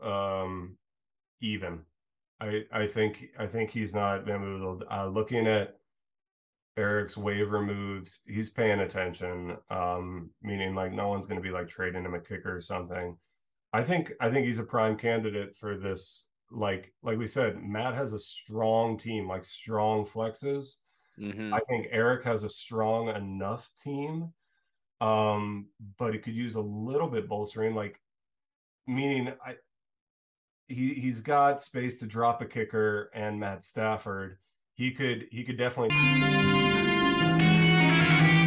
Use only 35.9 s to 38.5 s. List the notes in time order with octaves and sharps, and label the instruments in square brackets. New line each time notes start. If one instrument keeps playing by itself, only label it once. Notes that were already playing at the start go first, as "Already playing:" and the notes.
Already playing: [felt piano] D3 [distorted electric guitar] F4
[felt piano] C4
G3
G2
A3
E4
C#4
E3
[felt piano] G#3 [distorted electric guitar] F#4
[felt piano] F4
[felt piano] C#4 [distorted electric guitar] D#4
[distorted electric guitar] E4
[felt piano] D#3 [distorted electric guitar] F4
[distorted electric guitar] F#4
[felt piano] E3 [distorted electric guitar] G4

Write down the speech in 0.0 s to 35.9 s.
um, even. I I think I think he's not bamboozled. Uh, looking at Eric's waiver moves, he's paying attention. Um, meaning like no one's going to be like trading him a kicker or something. I think I think he's a prime candidate for this. Like like we said, Matt has a strong team, like strong flexes. Mm-hmm. I think Eric has a strong enough team, um, but it could use a little bit bolstering. Like meaning, I he he's got space to drop a kicker and Matt Stafford. He could he could definitely